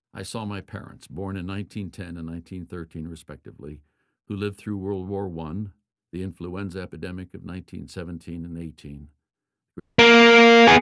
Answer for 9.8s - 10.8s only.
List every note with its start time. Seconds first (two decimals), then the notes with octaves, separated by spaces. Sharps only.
9.99 A#3
10.67 B3 G#4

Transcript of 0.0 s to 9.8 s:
I saw my parents, born in 1910 and 1913 respectively, who lived through World War I, the influenza epidemic of 1917 and 18, the